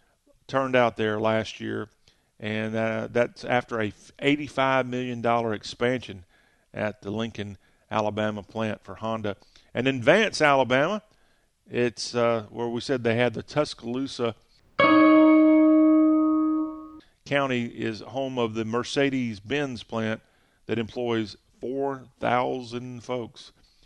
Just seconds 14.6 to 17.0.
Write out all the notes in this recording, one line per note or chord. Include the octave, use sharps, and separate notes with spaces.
D#4 C#5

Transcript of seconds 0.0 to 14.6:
turned out there last year, and uh, that's after a 85 million dollar expansion at the Lincoln, Alabama plant for Honda. And in Vance, Alabama, it's uh, where we said they had the Tuscaloosa